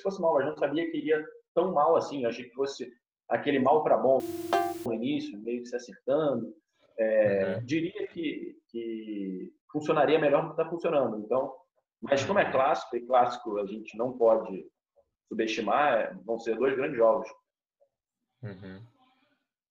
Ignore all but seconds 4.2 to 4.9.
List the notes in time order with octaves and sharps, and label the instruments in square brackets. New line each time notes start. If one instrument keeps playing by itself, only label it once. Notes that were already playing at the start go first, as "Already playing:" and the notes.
Already playing: [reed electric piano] E4 F4
[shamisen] F4 G4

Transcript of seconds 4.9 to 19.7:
no início, meio que se acertando. É, uhum. Diria que, que funcionaria melhor do que está funcionando. Então, mas como é clássico e clássico a gente não pode subestimar, vão ser dois grandes jogos. Uhum.